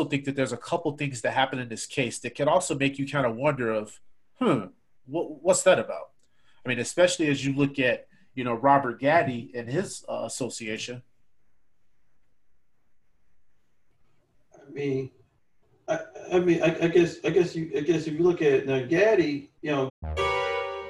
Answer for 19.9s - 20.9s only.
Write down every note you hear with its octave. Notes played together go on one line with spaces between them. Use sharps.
D#2
G4 A#4 B4 C#5 B5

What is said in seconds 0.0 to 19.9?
think that there's a couple things that happen in this case that can also make you kind of wonder of, hmm, what, what's that about? I mean, especially as you look at, you know, Robert Gaddy and his uh, association. I mean, I, I mean, I, I, guess, I guess you, I guess if you look at now, Gaddy, you know,